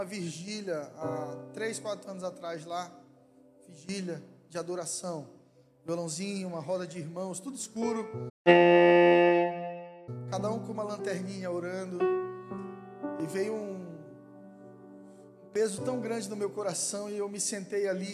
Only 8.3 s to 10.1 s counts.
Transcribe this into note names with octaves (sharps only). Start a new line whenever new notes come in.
F3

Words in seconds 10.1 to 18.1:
cada um com uma lanterninha orando. E veio um peso tão grande no meu coração e eu me sentei ali